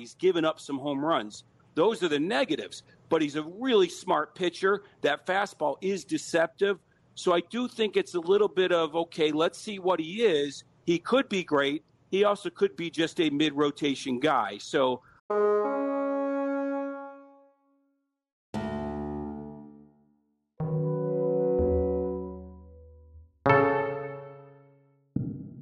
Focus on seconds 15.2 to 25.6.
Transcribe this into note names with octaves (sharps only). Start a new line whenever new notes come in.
G#3
C#4
D2
D#3 F#3 C#4 B4
D#2
C#3 A4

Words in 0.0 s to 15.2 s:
He's given up some home runs. Those are the negatives, but he's a really smart pitcher. That fastball is deceptive. So I do think it's a little bit of, okay, let's see what he is. He could be great. He also could be just a mid rotation guy. So